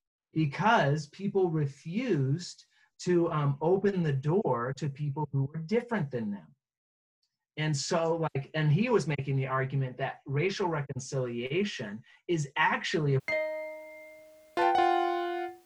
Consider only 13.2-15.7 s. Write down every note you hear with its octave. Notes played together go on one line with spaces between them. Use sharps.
D#4 D#5 C7
F4 B4 G5 A5
F4 F#5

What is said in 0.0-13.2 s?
because people refused to um, open the door to people who were different than them. And so, like, and he was making the argument that racial reconciliation is actually a